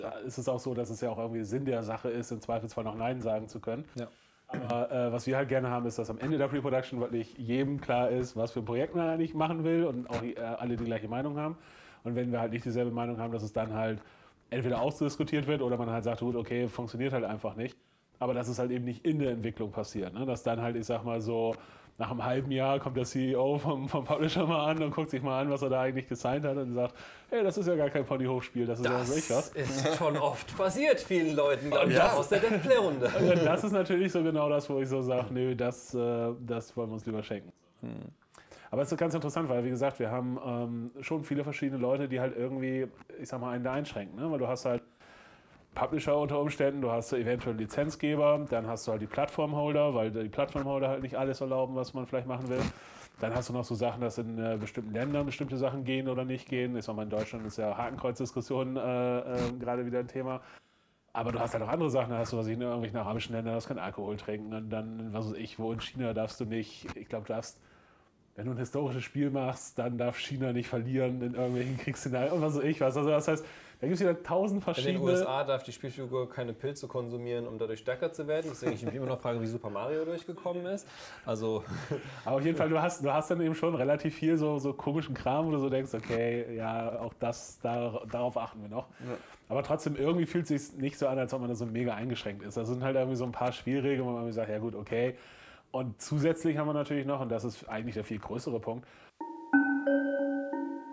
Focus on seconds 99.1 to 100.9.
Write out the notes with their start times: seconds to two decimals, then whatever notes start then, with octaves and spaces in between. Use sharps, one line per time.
99.21 E4
99.53 C#4
99.87 C#5
100.19 C#4
100.53 E4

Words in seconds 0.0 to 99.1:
ist es auch so, dass es ja auch irgendwie Sinn der Sache ist, im Zweifelsfall noch Nein sagen zu können. Ja. Aber äh, was wir halt gerne haben, ist, dass am Ende der Pre-Production wirklich jedem klar ist, was für ein Projekt man eigentlich machen will und auch äh, alle die gleiche Meinung haben. Und wenn wir halt nicht dieselbe Meinung haben, dass es dann halt entweder ausdiskutiert wird oder man halt sagt, gut, okay, funktioniert halt einfach nicht. Aber dass es halt eben nicht in der Entwicklung passiert. Ne? Dass dann halt, ich sag mal so, nach einem halben Jahr kommt der CEO vom, vom Publisher mal an und guckt sich mal an, was er da eigentlich gesigned hat und sagt, hey, das ist ja gar kein Ponyhochspiel, das ist ja was weiß ich was. ist schon oft passiert vielen Leuten, glaube ich, Ja. aus der Deathplay-Runde. Und das ist natürlich so genau das, wo ich so sage, nee, das, äh, das wollen wir uns lieber schenken. Aber es ist ganz interessant, weil wie gesagt, wir haben ähm, schon viele verschiedene Leute, die halt irgendwie, ich sag mal, einen da einschränken. Ne? Weil du hast halt Publisher unter Umständen, du hast eventuell Lizenzgeber, dann hast du halt die Plattformholder, weil die Plattformholder halt nicht alles erlauben, was man vielleicht machen will. Dann hast du noch so Sachen, dass in äh, bestimmten Ländern bestimmte Sachen gehen oder nicht gehen. Ich sag mal, in Deutschland ist ja Hakenkreuz-Diskussion äh, äh, gerade wieder ein Thema. Aber du hast halt auch andere Sachen, da hast du, was ich in irgendwelchen arabischen Ländern, darfst keinen Alkohol trinken und dann, was weiß ich, wo in China darfst du nicht, ich glaube, du darfst, wenn du ein historisches Spiel machst, dann darf China nicht verlieren in irgendwelchen Kriegsszenarien und was weiß ich was. Also das heißt, da gibt es wieder tausend In verschiedene... den USA darf die Spielfigur keine Pilze konsumieren, um dadurch stärker zu werden. Deswegen ich mich immer noch frage, wie Super Mario durchgekommen ist. Also, Aber auf jeden Fall, du hast, du hast dann eben schon relativ viel so, so komischen Kram, wo du so denkst, okay, ja, auch das, da, darauf achten wir noch. Aber trotzdem, irgendwie fühlt es sich nicht so an, als ob man da so mega eingeschränkt ist. Das sind halt irgendwie so ein paar Spielregeln, wo man sagt, ja gut, okay. Und zusätzlich haben wir natürlich noch, und das ist eigentlich der viel größere Punkt,